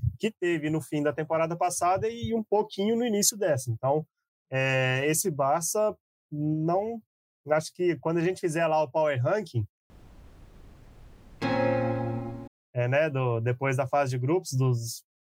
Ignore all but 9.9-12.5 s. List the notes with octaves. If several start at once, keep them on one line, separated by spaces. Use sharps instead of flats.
A#2 C4 C#4 G#5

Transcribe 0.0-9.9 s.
que teve no fim da temporada passada e um pouquinho no início dessa. Então, é, esse Barça não. Acho que quando a gente fizer lá o Power Ranking,